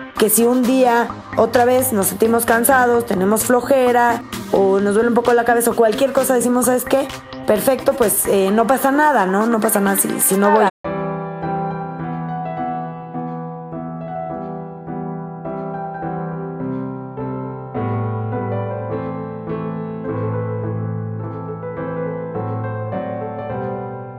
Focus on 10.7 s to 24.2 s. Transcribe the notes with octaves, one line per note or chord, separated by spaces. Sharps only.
E3 G3 C4 D5
E3 G3 C4 G5
G5
E3 B3
F#5
E5
E3 B3 F#5
E3 B3
E3 B3 E5
E5
F#5
E5
E3 G3 B3
E3 G3 B3
E3 G3 C4 E5
G5
G5
E3 G3 C4 F#5
G4
C3 G3 C4
C3 G3 C4 A4
A2 G3 B3
A2 G3 B3 B4
D5
C5
E3 A3 C4
E3 A3 C4
A2 E3 A3 C4 C5
B4
A4
B4
A2 E3 A3 C4
E3 A3 C4 A4
A4
A4
B4
E3 A3 C4 C5
C5
B4
A4
A2 F#3 C4 A4
C5
A2 F#3 C4 D5
A4
D5
B2 G3 B3 C5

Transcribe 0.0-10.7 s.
que si un día otra vez nos sentimos cansados, tenemos flojera o nos duele un poco la cabeza o cualquier cosa, decimos, ¿sabes qué? Perfecto, pues eh, no pasa nada, ¿no? No pasa nada si, si no voy.